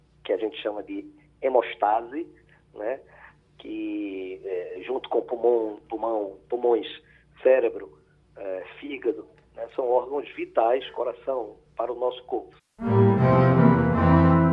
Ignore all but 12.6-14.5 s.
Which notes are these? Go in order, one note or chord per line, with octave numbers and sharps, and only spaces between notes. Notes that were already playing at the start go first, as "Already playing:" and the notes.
A2 G3 A#3
E2 C3 F3 C4
E2 E3 A#3
F2 E3 A3 C4